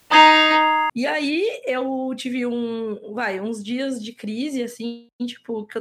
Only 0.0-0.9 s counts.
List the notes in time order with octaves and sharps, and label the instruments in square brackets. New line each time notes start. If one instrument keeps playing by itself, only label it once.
[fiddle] D#4 [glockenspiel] A#5 D#6 G#6 C7 F7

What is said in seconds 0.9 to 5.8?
E aí eu tive um, vai, uns dias de crise, assim, tipo, o que eu